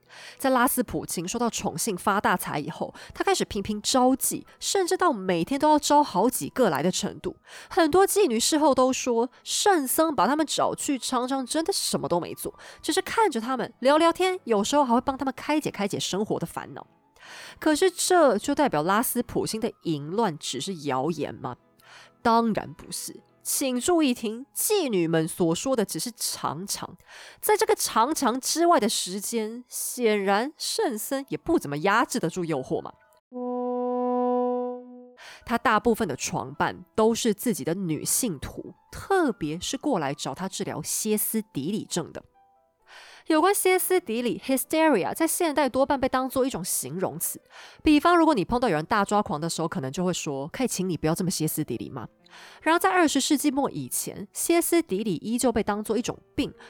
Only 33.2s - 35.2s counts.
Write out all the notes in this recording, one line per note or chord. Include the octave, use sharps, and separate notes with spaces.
B3